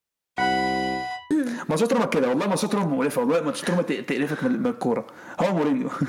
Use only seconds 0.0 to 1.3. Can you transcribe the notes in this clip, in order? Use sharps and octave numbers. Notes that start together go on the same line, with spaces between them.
C2 F#5 B5